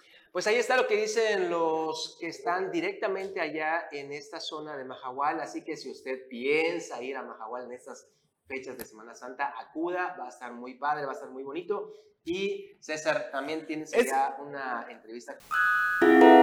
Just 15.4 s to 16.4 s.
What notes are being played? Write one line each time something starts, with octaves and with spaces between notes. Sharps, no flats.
D#6 E6 F#6 G#6
C4 E4 F4 G#4 F5 F#5
G#4 A4 B4 E5 F#5 A#5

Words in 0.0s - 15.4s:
Pues ahí está lo que dicen los que están directamente allá en esta zona de Mahahual, así que si usted piensa ir a Mahahual en estas fechas de Semana Santa, acuda, va a estar muy padre, va a estar muy bonito. Y César, también tienes ya una entrevista